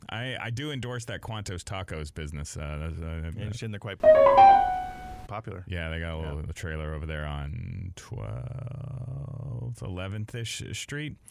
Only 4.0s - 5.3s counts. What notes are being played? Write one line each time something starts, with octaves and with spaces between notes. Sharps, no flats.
D#5
C#5
B5
G5
F#5